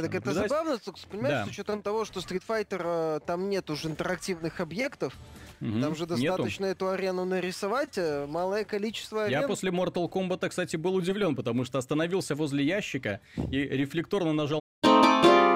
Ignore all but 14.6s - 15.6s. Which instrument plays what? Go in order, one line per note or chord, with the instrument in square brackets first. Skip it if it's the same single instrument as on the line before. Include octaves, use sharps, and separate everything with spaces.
[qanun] A3 C4 D#4
A3 A4 G#5 D6
G3 F4 G#4 D5